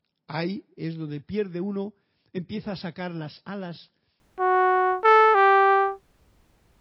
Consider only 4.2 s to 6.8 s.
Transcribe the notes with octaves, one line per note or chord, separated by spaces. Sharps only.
F#4
A4
G4